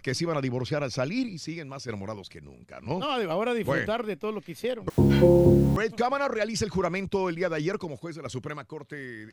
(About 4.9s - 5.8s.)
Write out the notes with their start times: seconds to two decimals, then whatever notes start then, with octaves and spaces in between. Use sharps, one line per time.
4.98 C#2
5.21 F3
5.45 C#2